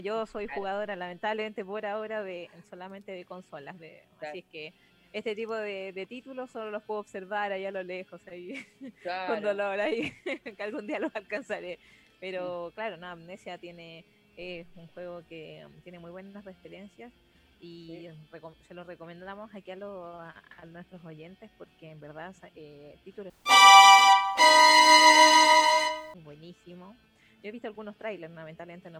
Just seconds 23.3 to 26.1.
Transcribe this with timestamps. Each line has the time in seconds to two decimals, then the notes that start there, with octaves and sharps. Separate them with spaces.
23.49 G5 B5 D6
24.38 D#4 B5 C7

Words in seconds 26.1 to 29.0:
es buenísimo. Yo he visto algunos trailers, lamentablemente no